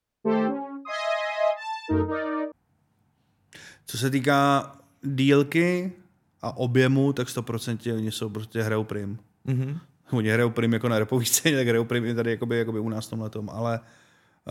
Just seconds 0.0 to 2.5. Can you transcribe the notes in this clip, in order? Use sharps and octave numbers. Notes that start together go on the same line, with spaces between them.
D#3 A3 G4 A4 C5
C#4
D#5 E5 G#5 C6 D#6
A5
F#2 A3 D#4 A#4
D#4 A#4 D5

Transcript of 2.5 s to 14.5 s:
Co se týká dílky a objemu, tak 100% oni jsou prostě hrajou prim. Mhm. Oni hrajou prim jako na repový scéně, tak hrajou prim i tady jakoby, jakoby u nás v tomhle tom, ale uh,